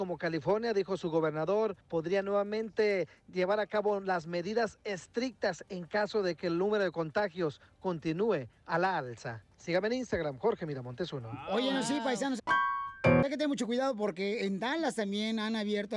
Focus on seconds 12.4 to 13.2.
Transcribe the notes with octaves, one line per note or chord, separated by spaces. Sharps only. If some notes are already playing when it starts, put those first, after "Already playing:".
B5 C#6 G6
E2 B2 C5 C#5 D7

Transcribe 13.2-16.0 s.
hay que tener mucho cuidado porque en Dallas también han abierto